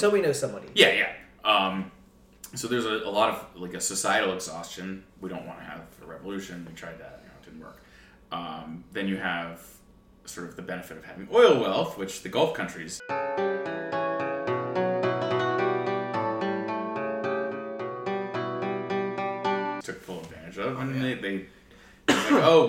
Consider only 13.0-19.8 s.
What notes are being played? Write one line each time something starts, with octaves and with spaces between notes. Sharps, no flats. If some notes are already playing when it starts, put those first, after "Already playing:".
Already playing: B4
C#3 A4
G3 G4
E3
E3 C#4
C#3
B2
F#3
B2 E4
E4
B2
F#4
G3 G4
G3 G4
A2 A4
G3
A3
C#3
C#3 G4
C#3
B2
G3
B2 E4
G3
G3
G3
G3 D4